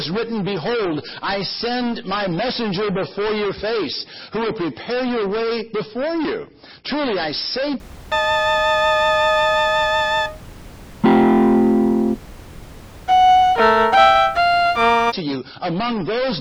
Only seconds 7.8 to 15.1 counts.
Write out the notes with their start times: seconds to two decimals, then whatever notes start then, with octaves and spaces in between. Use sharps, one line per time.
8.12 D#5 A5
11.04 A3 C4 F4 G4
13.08 F#5
13.58 A3 A#4
13.92 E5 G5
14.35 F5
14.76 A#3 D6